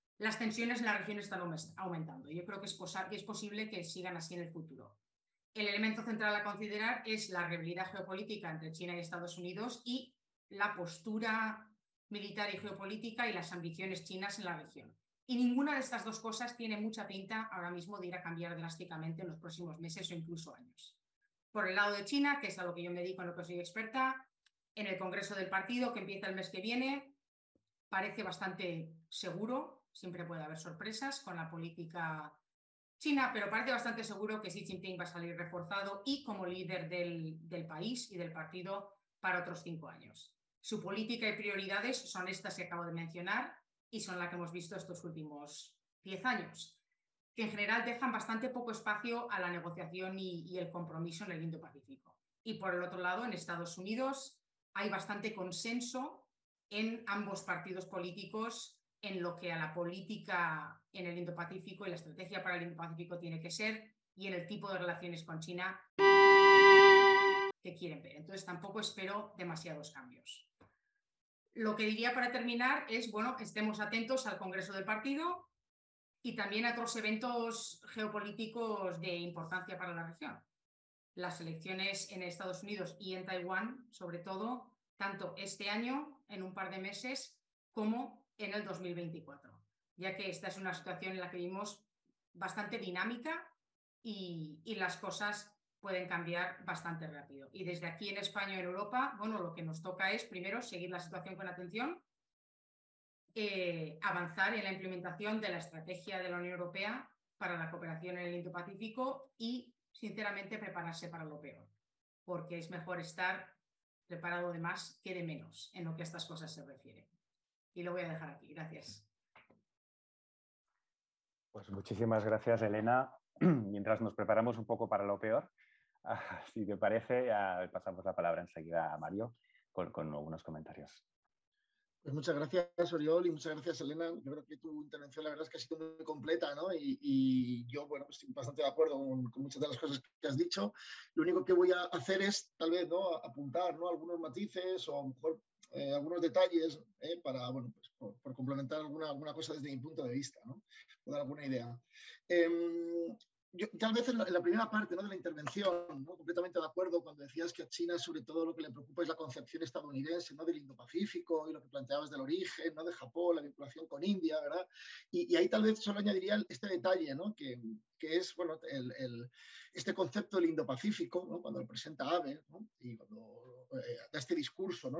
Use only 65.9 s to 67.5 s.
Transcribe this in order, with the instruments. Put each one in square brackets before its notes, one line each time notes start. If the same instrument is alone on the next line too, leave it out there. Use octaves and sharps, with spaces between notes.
[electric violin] G4 B5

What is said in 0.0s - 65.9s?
las tensiones en la región están aumentando. Yo creo que es, posible que sigan así en el futuro. El elemento central a considerar es la rivalidad geopolítica entre China y Estados Unidos y la postura militar y geopolítica y las ambiciones chinas en la región. Y ninguna de estas dos cosas tiene mucha pinta ahora mismo de ir a cambiar drásticamente en los próximos meses o incluso años. Por el lado de China, que es a lo que yo me dedico, en lo que soy experta, en el Congreso del Partido, que empieza el mes que viene. Parece bastante seguro, siempre puede haber sorpresas con la política china, pero parece bastante seguro que Xi Jinping va a salir reforzado y como líder del, país y del partido para otros cinco años. Su política y prioridades son estas que acabo de mencionar y son las que hemos visto estos últimos diez años, que en general dejan bastante poco espacio a la negociación y, y el compromiso en el Indo-Pacífico. Y por el otro lado, en Estados Unidos, hay bastante consenso en ambos partidos políticos en lo que a la política en el Indo-Pacífico y la estrategia para el Indo-Pacífico tiene que ser y en el tipo de relaciones con China